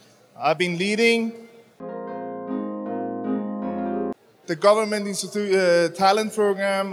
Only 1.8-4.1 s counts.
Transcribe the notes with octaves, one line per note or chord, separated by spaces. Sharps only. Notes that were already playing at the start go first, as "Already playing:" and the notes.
Already playing: F3 G#3 C4 G#4 C5
A#4
A#2 C5
G#3 C4 D#4
A#2
G#3 C4 D#4
F2 C#5
F4
G4
G#4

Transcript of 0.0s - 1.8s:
I've been leading